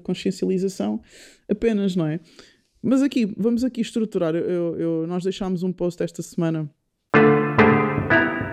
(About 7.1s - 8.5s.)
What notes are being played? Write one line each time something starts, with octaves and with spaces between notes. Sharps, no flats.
D3 A3 F4 A4 B4
D3 G#3 A3 G4 G#4 C5
B3 E4 G4 A#5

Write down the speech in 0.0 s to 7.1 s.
consciencialização apenas, não é? Mas aqui, vamos aqui estruturar. Eu, eu, nós deixámos um post esta semana